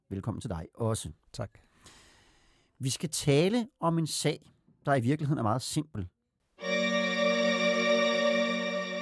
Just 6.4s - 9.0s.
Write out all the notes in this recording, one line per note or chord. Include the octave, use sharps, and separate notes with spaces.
F#3 A#3 C#5 D5 D6 A#6